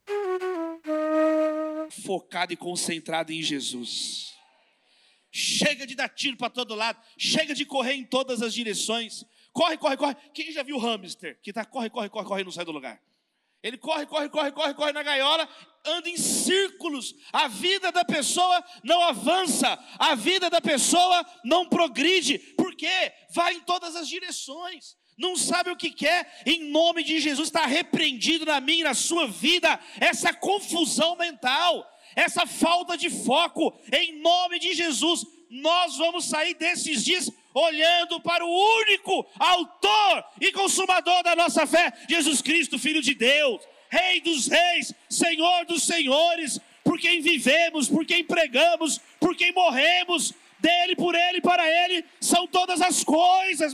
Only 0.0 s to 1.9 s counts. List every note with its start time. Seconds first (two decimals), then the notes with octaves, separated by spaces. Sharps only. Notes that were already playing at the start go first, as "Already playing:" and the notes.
0.09 G#4
0.25 F#4
0.40 F#4
0.55 E4
0.85 D#4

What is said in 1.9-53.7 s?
focado e concentrado em Jesus. Chega de dar tiro para todo lado, chega de correr em todas as direções. Corre, corre, corre. Quem já viu o hamster que tá corre, corre, corre, corre e não sai do lugar? Ele corre, corre, corre, corre, corre na gaiola, anda em círculos. A vida da pessoa não avança, a vida da pessoa não progride. Por quê? Vai em todas as direções. Não sabe o que quer, em nome de Jesus está repreendido na minha e na sua vida essa confusão mental, essa falta de foco, em nome de Jesus. Nós vamos sair desses dias olhando para o único autor e consumador da nossa fé, Jesus Cristo, Filho de Deus, Rei dos Reis, Senhor dos Senhores, por quem vivemos, por quem pregamos, por quem morremos, dele, por ele, para ele, são todas as coisas,